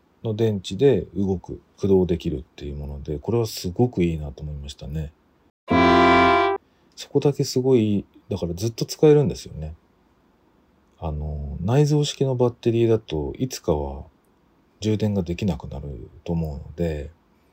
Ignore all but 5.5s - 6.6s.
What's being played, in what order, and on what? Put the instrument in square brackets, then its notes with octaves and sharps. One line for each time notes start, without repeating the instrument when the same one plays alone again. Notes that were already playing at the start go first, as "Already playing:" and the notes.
[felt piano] F2 [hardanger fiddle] E4 G4 [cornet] F4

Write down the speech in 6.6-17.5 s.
そこだけすごい、だからずっと使えるんですよね。あの、内蔵式のバッテリーだといつかは充電ができなくなると思うので、